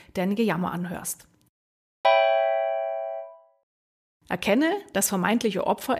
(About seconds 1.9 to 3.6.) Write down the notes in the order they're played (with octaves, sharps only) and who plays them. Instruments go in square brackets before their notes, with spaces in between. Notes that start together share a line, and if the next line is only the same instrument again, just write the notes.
[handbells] C#5 E5 G5 B5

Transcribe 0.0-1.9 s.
dein Gejammer anhörst.